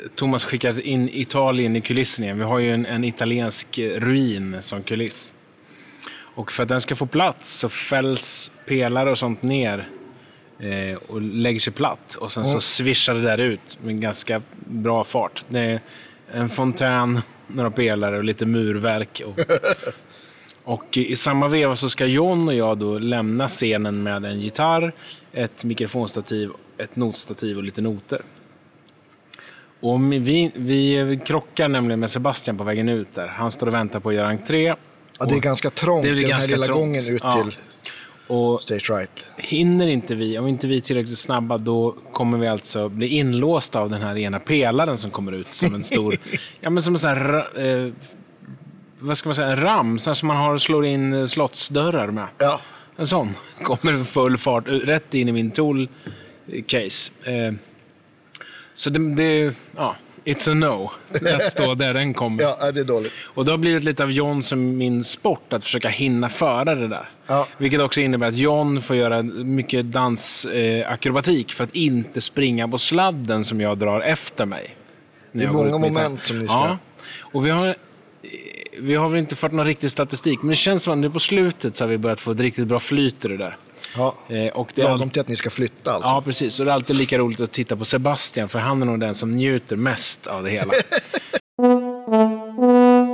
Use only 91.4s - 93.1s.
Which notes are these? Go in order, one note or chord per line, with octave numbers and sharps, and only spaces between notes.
B3
A3
B3